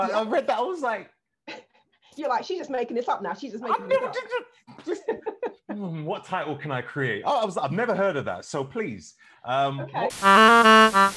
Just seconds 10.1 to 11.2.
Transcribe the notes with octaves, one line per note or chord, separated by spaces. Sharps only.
G3
A3
A#3
A3
G3